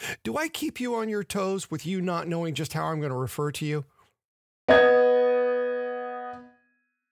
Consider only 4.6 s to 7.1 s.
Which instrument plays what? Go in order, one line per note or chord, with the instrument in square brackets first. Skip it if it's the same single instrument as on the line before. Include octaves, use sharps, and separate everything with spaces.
[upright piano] B3 D#5 G#6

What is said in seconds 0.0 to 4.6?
Do I keep you on your toes with you not knowing just how I'm going to refer to you?